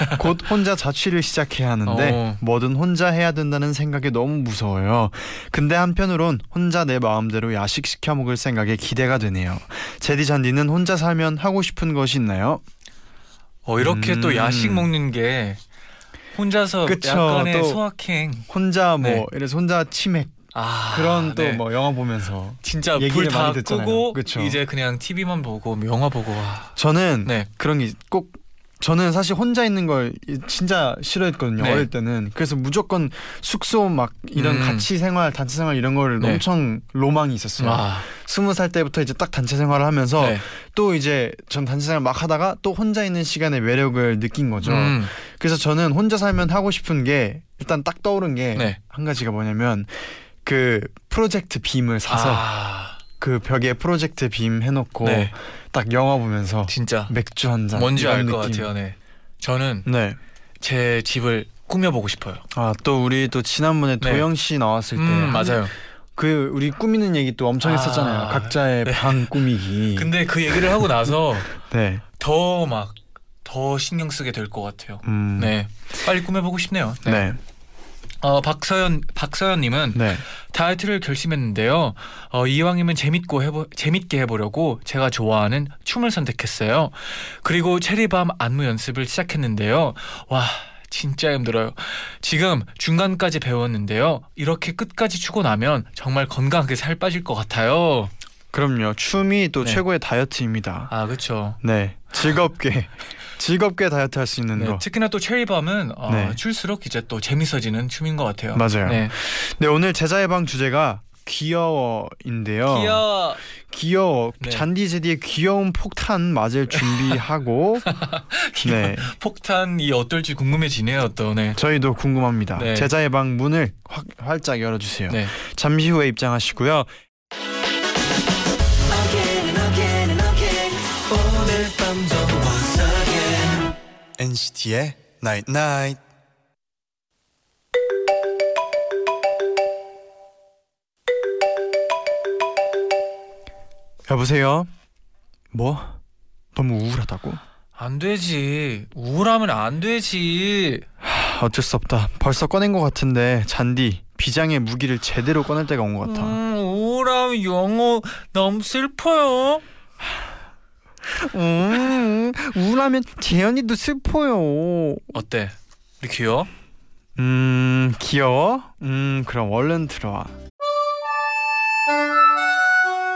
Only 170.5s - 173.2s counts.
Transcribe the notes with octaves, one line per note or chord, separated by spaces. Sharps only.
D5
A5
D4
E6
F#5
F#4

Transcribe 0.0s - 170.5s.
곧 혼자 자취를 시작해야 하는데 어. 뭐든 혼자 해야 된다는 생각에 너무 무서워요. 근데 한편으론 혼자 내 마음대로 야식 시켜 먹을 생각에 기대가 되네요. 제디 잔디는 혼자 살면 하고 싶은 것이 있나요? 어, 이렇게 음. 또 야식 먹는 게 혼자서 그쵸, 약간의 또 소확행. 혼자 뭐 네. 이래서 혼자 치맥 아, 그런 또 네. 뭐 영화 보면서 진짜 불 다. 끄고 그쵸. 이제 그냥 TV만 보고 영화 보고 와. 저는 네. 그런 게 꼭 저는 사실 혼자 있는 걸 진짜 싫어했거든요 네. 어릴 때는 그래서 무조건 숙소 막 이런 음. 같이 생활 단체 생활 이런 거를 네. 엄청 로망이 있었어요 와. 스무 살 때부터 이제 딱 단체 생활을 하면서 네. 또 이제 전 단체 생활 막 하다가 또 혼자 있는 시간에 매력을 느낀 거죠 음. 그래서 저는 혼자 살면 하고 싶은 게 일단 딱 떠오른 게한 네. 가지가 뭐냐면 그 프로젝트 빔을 사서 아, 그 벽에 프로젝트 빔 해놓고 네. 딱 영화 보면서 진짜 맥주 한 잔. 뭔지 알 것. 같아요. 네. 저는 네. 제 집을 꾸며보고 싶어요. 아 또 우리 또 지난번에 네. 도영 씨 나왔을 때 음, 맞아요. 그 우리 꾸미는 얘기 또 엄청 아, 했었잖아요. 각자의 네. 방 꾸미기. 근데 그 얘기를 하고 나서 네. 더 막 더 신경 쓰게 될 것 같아요. 음. 네, 빨리 꾸며보고 싶네요. 네. 네. 어 박서연 박서연님은 네. 다이어트를 결심했는데요. 어, 이왕이면 재밌고 해보 재밌게 해보려고 제가 좋아하는 춤을 선택했어요. 그리고 체리밤 안무 연습을 시작했는데요. 와. 진짜 힘들어요. 지금 중간까지 배웠는데요. 이렇게 끝까지 추고 나면 정말 건강하게 살 빠질 것 같아요. 그럼요. 춤이 또 네. 최고의 다이어트입니다. 아, 그렇죠. 네. 즐겁게 즐겁게 다이어트 할 수 있는 네, 거. 특히나 또 체리밤은 어, 네. 출수록 이제 또 재밌어지는 춤인 것 같아요. 맞아요. 네. 네, 오늘 제자의 방 주제가 귀여워인데요. 귀여워. 귀여워. 네. 잔디 제디의 귀여운 폭탄 맞을 준비하고 네. 폭탄이 어떨지 궁금해지네요. 또 네. 저희도 궁금합니다. 네. 제자의 방 문을 확, 활짝 열어주세요. 네. 잠시 후에 입장하시고요. NCT의 Night Night. 여보세요. 뭐? 너무 우울하다고? 안 되지. 우울하면 안 되지. 하, 어쩔 수 없다. 벌써 꺼낸 것 같은데 잔디 비장의 무기를 제대로 꺼낼 때가 온 것 같아. 음, 우울하면 영어 너무 슬퍼요. 음, 우울하면 재현이도 슬퍼요. 어때? 우리 귀여워? 음, 귀여워? 음, 그럼 얼른 들어와.